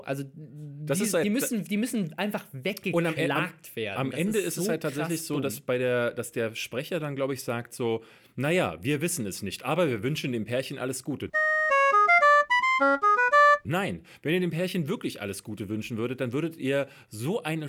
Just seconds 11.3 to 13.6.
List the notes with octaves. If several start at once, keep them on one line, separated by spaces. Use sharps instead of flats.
D#5
C#5
G#4
F5
D5
B5
C6
C#4
G#4
B4
D5